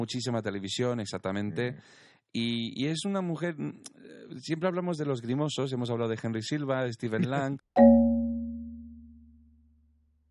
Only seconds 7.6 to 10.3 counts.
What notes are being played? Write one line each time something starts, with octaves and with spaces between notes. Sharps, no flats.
D2 A#3 C#5 F#5